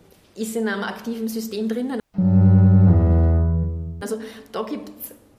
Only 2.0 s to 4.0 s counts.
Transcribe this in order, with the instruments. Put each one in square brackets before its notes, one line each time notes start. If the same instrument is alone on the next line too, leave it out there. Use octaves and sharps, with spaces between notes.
[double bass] G2 [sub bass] F#3
[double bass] E2 [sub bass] E3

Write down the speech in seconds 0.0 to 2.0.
ist in einem aktiven System drinnen.